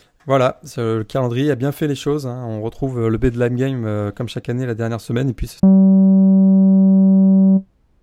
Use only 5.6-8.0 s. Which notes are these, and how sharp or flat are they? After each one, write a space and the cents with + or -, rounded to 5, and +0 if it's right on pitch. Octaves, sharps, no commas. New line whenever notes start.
G3 -35